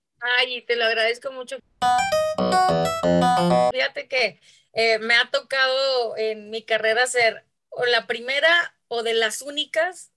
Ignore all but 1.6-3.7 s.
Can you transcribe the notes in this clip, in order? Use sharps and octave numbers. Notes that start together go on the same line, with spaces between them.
B3
G5
D#5
B1
F#4
E2
E5
F2
B3
F3
B2